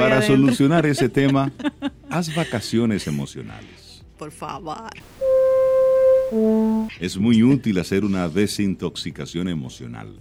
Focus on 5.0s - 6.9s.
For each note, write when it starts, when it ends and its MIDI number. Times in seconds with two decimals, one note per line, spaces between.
5.22 6.26 72
6.32 6.85 57